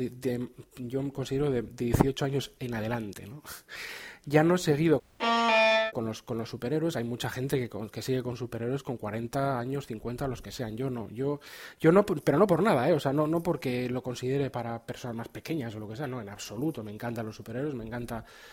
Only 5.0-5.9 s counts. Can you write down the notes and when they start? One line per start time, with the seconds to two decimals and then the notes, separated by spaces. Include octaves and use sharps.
5.20 A#3
5.48 A3